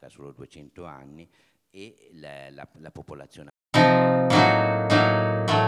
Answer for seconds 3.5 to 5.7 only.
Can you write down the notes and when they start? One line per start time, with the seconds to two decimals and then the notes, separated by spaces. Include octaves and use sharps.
3.74 C3 F3 C4 D#4
4.30 A2 F#3 A#3 D#4 F#4
4.90 A2 F#3 A#3 D#4
5.48 A2 F#3 A3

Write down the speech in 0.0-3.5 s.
che ha solo 200 anni, e la, la, la popolazione